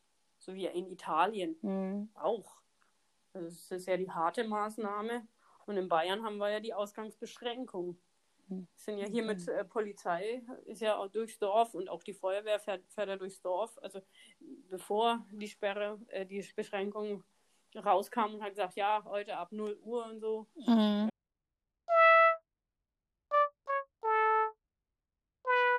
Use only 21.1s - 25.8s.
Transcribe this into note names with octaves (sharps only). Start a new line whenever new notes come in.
E5
D5
C#5
A4
B4